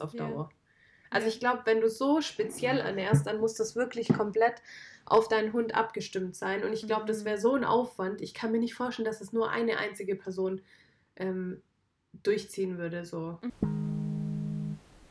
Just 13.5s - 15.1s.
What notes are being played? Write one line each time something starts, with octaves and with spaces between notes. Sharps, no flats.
D#3 G#3